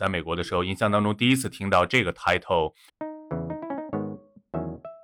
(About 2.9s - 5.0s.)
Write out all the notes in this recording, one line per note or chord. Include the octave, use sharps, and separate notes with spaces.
D#4
E2 C#3 E3
D#4
E4
C#4
D#4
G#2 D#3 G#3 B3 C#5
E2 D#3 F#3 C#4 E5
E5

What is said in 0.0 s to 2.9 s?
在美国的时候，印象当中第一次听到这个 title